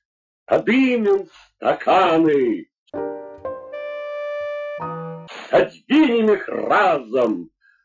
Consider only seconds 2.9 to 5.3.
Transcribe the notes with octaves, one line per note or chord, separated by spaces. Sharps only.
D4 G4 A#4
C5
D5
E3 A#5 D#6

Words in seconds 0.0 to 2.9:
Подымем стаканы,